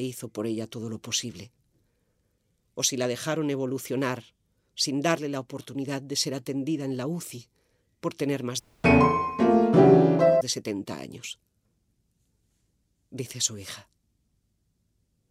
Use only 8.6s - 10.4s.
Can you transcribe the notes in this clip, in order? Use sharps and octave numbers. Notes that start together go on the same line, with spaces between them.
E2 C#3 A4 C#7 D#7
C6
A3 A#3 F4
C#3 E3 F#3 D4 F#4 G4
C5 E5